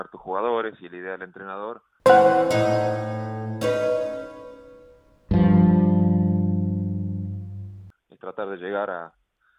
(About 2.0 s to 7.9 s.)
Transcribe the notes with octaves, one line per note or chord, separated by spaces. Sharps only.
E3 C4 C#4 C5 F#5
A2 D#4
C#4 D#4 B4
G2 F3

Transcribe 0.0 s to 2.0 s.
dar tus jugadores y la idea del entrenador